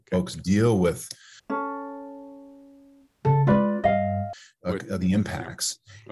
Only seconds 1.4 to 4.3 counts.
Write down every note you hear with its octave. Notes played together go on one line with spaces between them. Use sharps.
C#4 A4
C#3 A4
G#3 C#4 F4 B4 D5
G2 D#5 F5